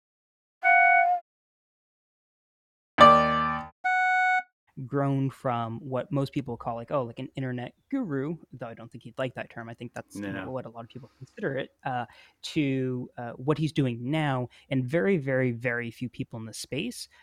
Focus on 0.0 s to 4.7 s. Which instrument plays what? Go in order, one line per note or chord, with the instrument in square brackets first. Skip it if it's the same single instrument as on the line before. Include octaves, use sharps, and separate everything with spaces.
[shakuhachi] F5 [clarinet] F#5
[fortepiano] D#2 D5
[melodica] F#5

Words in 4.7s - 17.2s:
grown from what most people call like oh like an internet guru though i don't think he'd like that term i think that's no, no. what a lot of people consider it uh, to uh, what he's doing now and very very very few people in the space